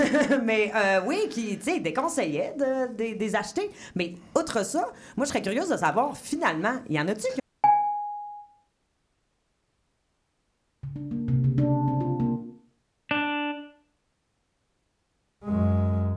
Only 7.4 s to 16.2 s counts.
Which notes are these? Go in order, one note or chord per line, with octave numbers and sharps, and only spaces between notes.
G#5
C#3
D4
A#3
C3
C#3
D4
C4
F4
A#3
D4
F#2 G#3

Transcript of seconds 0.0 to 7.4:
Mais euh, oui, qui, tu sais, déconseillait de, de- des acheter. Mais outre ça, moi, je serais curieuse de savoir, finalement, il y en a-tu qui